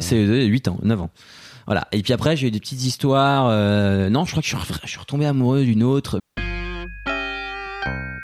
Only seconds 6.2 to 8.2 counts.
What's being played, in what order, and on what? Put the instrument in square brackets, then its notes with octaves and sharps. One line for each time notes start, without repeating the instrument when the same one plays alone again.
[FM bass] G1 [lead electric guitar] F3 [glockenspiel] G#6 D#7
[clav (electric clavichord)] C#4 E5 [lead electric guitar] G4 [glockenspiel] F6 A#6 D#7
[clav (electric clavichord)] C2 G5 [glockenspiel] G6 C#7